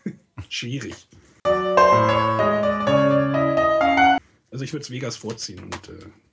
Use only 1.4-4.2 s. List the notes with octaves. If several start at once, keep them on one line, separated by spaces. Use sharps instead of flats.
F#3 D5
C5
A2
C#5
G#3 D#5
D5
D5
C#3 C#5
D5
E4 D#5
D#5
C#4 F5
F#5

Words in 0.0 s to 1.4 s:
schwierig.